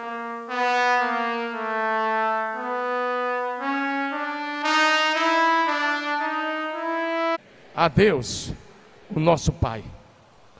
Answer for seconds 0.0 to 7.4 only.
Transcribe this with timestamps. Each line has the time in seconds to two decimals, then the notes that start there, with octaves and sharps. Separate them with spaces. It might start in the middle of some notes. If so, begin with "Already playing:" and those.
Already playing: A#3
0.49 B3
1.01 A#3
1.53 A3
2.55 B3
3.60 C#4
4.12 D4
4.64 D#4
5.15 E4
5.67 D4
6.20 D#4
6.72 E4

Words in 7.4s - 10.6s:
a Deus, o nosso Pai.